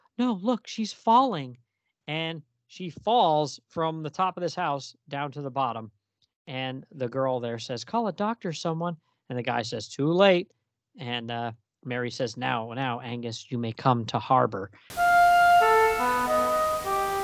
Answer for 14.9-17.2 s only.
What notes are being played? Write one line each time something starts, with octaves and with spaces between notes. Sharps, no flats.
F5
A4
B3
D#5
G4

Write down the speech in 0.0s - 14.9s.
no, look, she's falling. And she falls from the top of this house down to the bottom. And the girl there says, Call a doctor, someone. And the guy says, Too late. And uh, Mary says, Now, now, Angus, you may come to harbor.